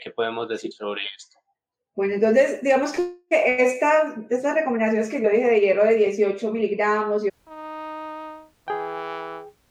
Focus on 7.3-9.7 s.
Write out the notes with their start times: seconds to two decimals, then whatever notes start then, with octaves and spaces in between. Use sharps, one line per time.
7.48 D#4
8.68 E3 G#4 G5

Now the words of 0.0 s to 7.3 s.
¿Qué podemos decir sobre esto? Bueno, entonces, digamos que estas, recomendaciones que yo dije de hierro de 18 miligramos y